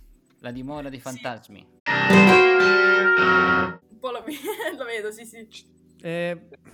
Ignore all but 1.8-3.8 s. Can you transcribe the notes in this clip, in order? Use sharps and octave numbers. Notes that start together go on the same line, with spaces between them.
C2 D4 A#5
G3 B3 C5
A#3 F#4 A#4 C5 G5
G3 A5
F2 F#3